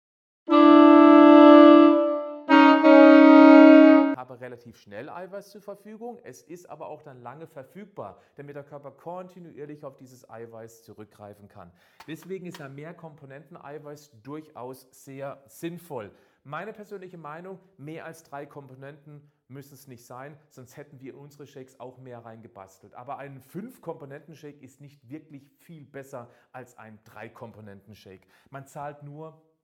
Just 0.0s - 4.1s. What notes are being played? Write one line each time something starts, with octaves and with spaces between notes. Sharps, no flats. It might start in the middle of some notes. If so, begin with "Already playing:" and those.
D4 E4
C#4 D#4
C#4 D#4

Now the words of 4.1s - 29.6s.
habe relativ schnell Eiweiß zur Verfügung, es ist aber auch dann lange verfügbar, damit der Körper kontinuierlich auf dieses Eiweiß zurückgreifen kann. Deswegen ist ein Mehrkomponenten-Eiweiß durchaus sehr sinnvoll. Meine persönliche Meinung, mehr als drei Komponenten müssen es nicht sein, sonst hätten wir in unsere Shakes auch mehr reingebastelt. Aber ein Fünf-Komponenten-Shake ist nicht wirklich viel besser als ein Drei-Komponenten-Shake. Man zahlt nur